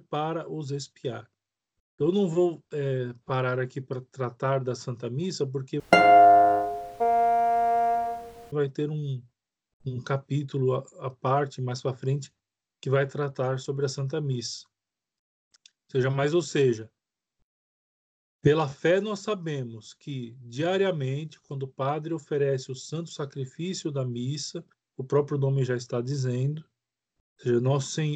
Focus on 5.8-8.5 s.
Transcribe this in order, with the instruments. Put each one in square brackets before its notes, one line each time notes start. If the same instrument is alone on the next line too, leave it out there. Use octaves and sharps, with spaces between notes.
[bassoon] G#2 [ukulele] F5
[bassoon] A#3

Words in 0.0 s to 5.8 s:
para os expiar. Eu não vou é, parar aqui para tratar da Santa Missa, porque